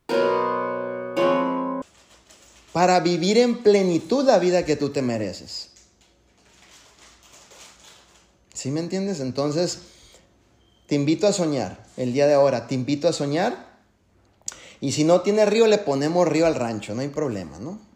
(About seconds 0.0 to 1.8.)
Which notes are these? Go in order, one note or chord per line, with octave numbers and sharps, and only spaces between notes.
B2 F#3 B3 A#4 C5
F3 G#3 C4 B4 C#5